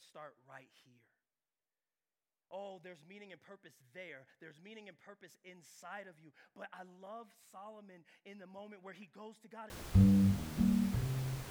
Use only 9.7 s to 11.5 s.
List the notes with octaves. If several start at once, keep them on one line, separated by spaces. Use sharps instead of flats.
G2
D#2
G3 A#3
C3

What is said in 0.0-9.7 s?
start right here. Oh, there's meaning and purpose there. There's meaning and purpose inside of you. But I love Solomon in the moment where he goes to God